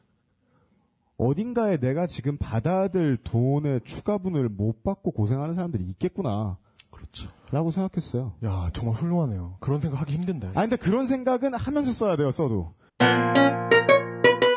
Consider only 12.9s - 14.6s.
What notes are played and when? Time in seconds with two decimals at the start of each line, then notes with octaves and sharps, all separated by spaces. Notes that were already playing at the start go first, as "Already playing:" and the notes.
13.00 A#2 F3 A#3 B3
13.35 C#4
13.71 A#4
13.89 C#5
14.24 B4
14.42 B4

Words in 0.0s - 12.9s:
어딘가에 내가 지금 받아야 될 돈의 추가분을 못 받고 고생하는 사람들이 있겠구나. 그렇죠. 라고 생각했어요. 야, 정말 훌륭하네요. 그런 생각 하기 힘든데. 아, 근데 그런 생각은 하면서 써야 돼요, 써도.